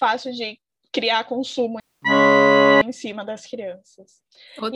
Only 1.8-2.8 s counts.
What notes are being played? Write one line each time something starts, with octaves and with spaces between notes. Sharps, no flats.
C#3 G#3 C#4 B5